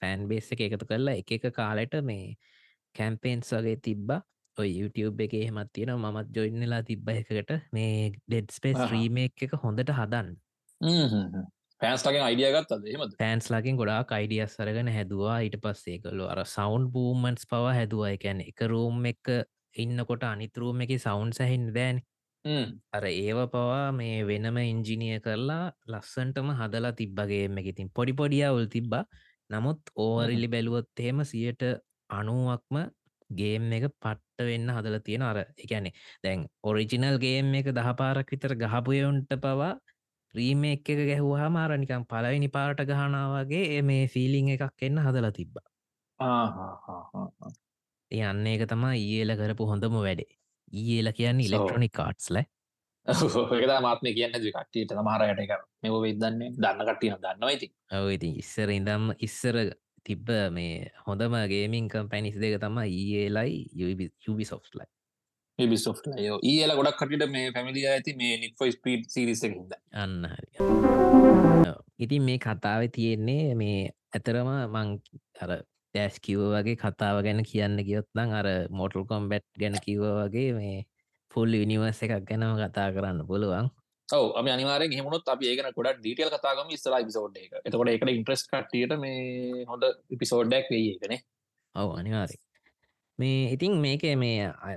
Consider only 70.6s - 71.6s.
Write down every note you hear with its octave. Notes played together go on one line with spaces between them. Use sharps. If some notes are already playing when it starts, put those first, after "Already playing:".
Already playing: G3 C5
A2
B3 C4
F#4
G3 C4
C4
A2 F#3
E3 C4